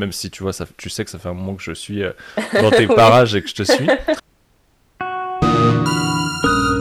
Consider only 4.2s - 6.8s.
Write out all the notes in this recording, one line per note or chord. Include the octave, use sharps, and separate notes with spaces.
F#4
F2 A#2 D3 E3 D#6
B5 F6
A#1 G2 C#4 A#4 D#6 F#6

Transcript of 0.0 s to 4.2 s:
même si tu vois ça, tu sais que ça fait un moment que je suis euh, dans tes parages et que je te suis.